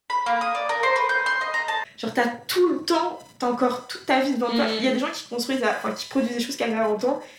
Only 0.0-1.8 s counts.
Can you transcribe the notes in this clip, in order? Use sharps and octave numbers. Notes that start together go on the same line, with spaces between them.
B5
A#3
D#6
D5
A#4
C5
B4
G6
C6
D#5
A#5
A5